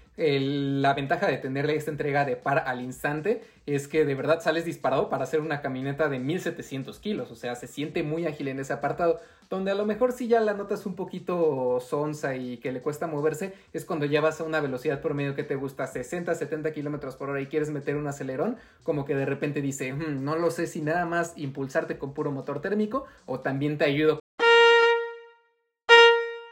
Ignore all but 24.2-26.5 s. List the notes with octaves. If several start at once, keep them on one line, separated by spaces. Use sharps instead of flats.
A#4
A#4